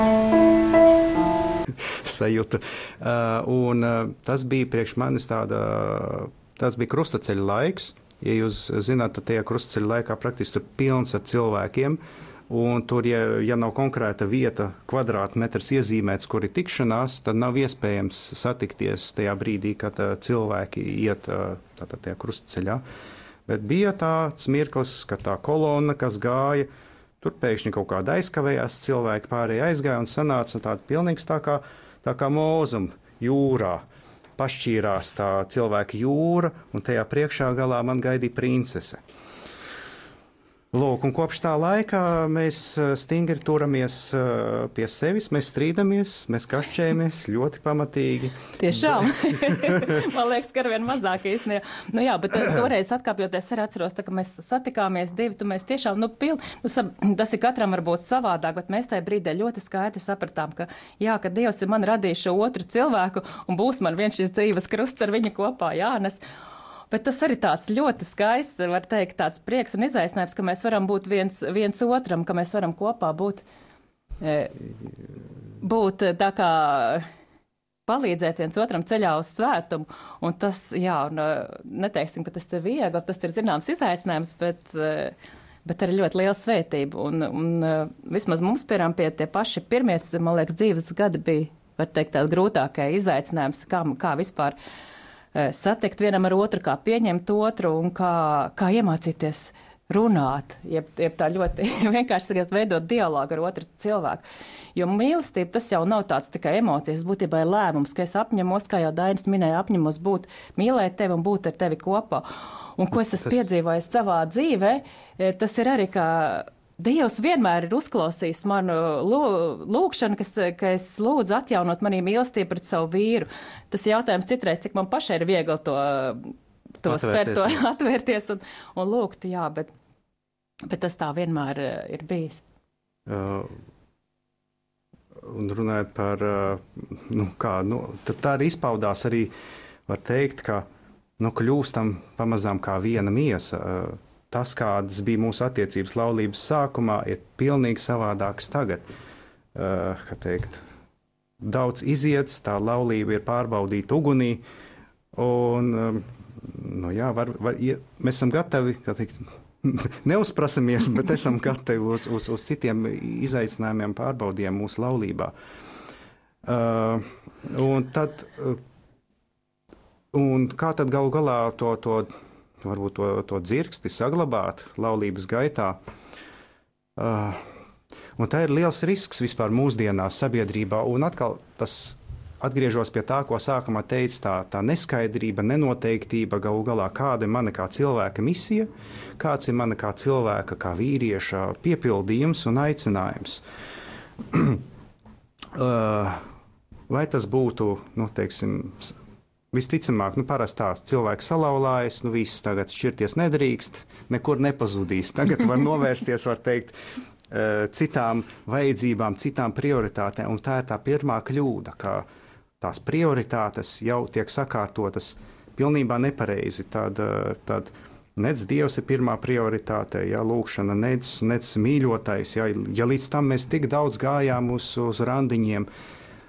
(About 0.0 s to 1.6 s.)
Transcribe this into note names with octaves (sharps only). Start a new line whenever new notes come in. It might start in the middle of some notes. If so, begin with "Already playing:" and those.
Already playing: A3
E4
E4 E5
F3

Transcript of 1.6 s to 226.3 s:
sajūtu. Uh, un uh, tas bija priekš manis tāda, tas bija krustaceļa laiks. Ja jūs zināt, tad tajā krustaceļa laikā praktiski tur pilns ar cilvēkiem. Un tur, ja, ja nav konkrēta vieta, kvadrātmetrs iezīmēts, kur ir tikšanās, tad nav iespējams satikties tajā brīdī, kad uh, cilvēki iet uh, tātad tajā krustaceļā. Bet bija tāds mirklis, kad tā kolona, kas gāja, tur pēkšņi kaut kāda aizkavējās, cilvēki pārējie aizgāja un sanāca tāda pilnīgs tā kā, tā kā mūzuma jūrā. Pašķīrās tā cilvēka jūra, un tajā priekšā galā man gaidīja princese. Lūk, un kopš tā laika mēs eh, stingri turamies eh, pie sevis, mēs strīdamies, mēs kašķējamies ļoti pamatīgi. Tiešām. Man liekas, ka ar vien mazāk īstenībā. Nu jā, bet eh, toreiz atkāpjoties, arī atceros, tā, ka mēs satikāmies divi, tu mēs tiešām, nu, pil, nu tas ir katram varbūt savādāk, bet mēs tajā brīdī ļoti skaidri sapratām, ka jā, ka Dievs ir man radījis šo otru cilvēku un būs man viens šis dzīves krusts ar viņu kopā jānes. Bet tas arī tāds ļoti skaists, var teikt, tāds prieks un izaicinājums, ka mēs varam būt viens, viens otram, ka mēs varam kopā būt, e, būt e, tā kā palīdzēt viens otram ceļā uz svētumu. Un tas, jā, un, e, neteiksim, ka tas ir viegli, tas ir zināms izaicinājums, bet, bet arī ļoti liela svētība. Un, un vismaz mums, piemēram, pie tie paši pirmie, man liekas, dzīves gadi bija var teikt, tādi grūtākie izaicinājums, kā, kā vispār satikt vienam ar otru, kā pieņemt otru un kā, kā iemācīties runāt, jeb, jeb tā ļoti vienkārši tagad veidot dialogu ar otru cilvēku. Jo mīlestība tas jau nav tāds tikai emocijas, būtībā ir lēmums, ka es apņemos, kā jau Dainis minēja, apņemos būt, mīlēt tevi un būt ar tevi kopā. Un ko es esmu Tas- piedzīvojis savā dzīvē, eh, tas ir arī kā. Dievs vienmēr ir uzklausījis manu lū- lūgšanu, kas, ka es lūdzu atjaunot manī mīlestību pret savu vīru. Tas jautājums citreiz, cik man pašai ir viegli to, to spērt, to atvērties un, un lūgt, jā, bet, bet tas tā vienmēr eh, ir bijis. Uh, un runājot par uh, nu, kā, nu, tā arī izpaudās arī, var teikt, ka nu, kļūstam pamazām kā viena miesa. Uh, Tas, kādas bija mūsu attiecības laulības sākumā, ir pilnīgi savādākas tagad. Uh, teikt, daudz iziets, tā laulība ir pārbaudīta ugunī. Un, um, nu, jā, var, var, ja, mēs esam gatavi, kā teikt, neuzprasamies, bet esam gatavi uz, uz, uz citiem izaicinājumiem, pārbaudījumiem mūsu laulībā. Uh, un tad, uh, un kā tad galu galā to, to, varbūt to, to dzirksti saglabāt laulības gaitā? Uh, un tā ir liels risks vispār mūsdienās sabiedrībā, un atkal tas atgriežos pie tā, ko sākumā teica, tā, tā neskaidrība, nenoteiktība, galu galā, kāda ir mana kā cilvēka misija, kāds ir mana kā cilvēka, kā vīrieša piepildījums un aicinājums. Uh, Vai tas būtu, nu, teiksim, visticamāk, nu, parasti tāds cilvēks salauzājas, nu, viss tagad šķirties nedrīkst, nekur nepazudīs. Tagad var novērsties, var teikt, eh, citām vajadzībām, citām prioritātēm, un tā ir tā pirmā kļūda, ka tās prioritātes jau tiek sakārtotas pilnībā nepareizi. Tad, eh, tad Nec Dievs ir pirmā prioritāte, ja lūkšana, nec, nec mīļotais. Ja, ja līdz tam mēs tik daudz gājām uz, uz randiņiem, Uh,